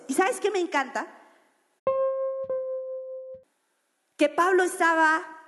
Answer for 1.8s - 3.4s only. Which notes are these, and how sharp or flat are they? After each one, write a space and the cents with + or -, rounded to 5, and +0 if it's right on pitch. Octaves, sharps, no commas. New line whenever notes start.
C5 +35
C5 -5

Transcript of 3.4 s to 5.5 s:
Que Pablo estaba,